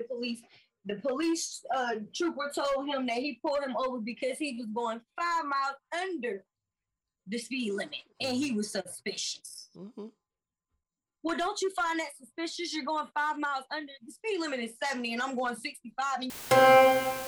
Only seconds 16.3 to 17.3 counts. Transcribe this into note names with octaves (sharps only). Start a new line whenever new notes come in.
C4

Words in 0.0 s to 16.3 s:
the police. The police uh, trooper told him that he pulled him over because he was going five miles under the speed limit and he was suspicious. Mhm. Well, don't you find that suspicious? You're going five miles under the speed limit is 70 and I'm going 65 and